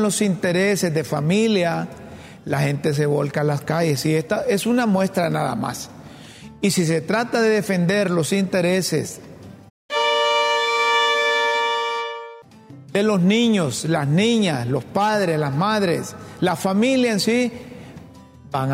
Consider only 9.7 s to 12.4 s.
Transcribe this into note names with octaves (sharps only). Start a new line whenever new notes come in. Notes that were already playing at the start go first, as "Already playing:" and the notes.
A#4 D5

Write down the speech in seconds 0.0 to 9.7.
los intereses de familia, la gente se volca a las calles. Y esta es una muestra nada más. Y si se trata de defender los intereses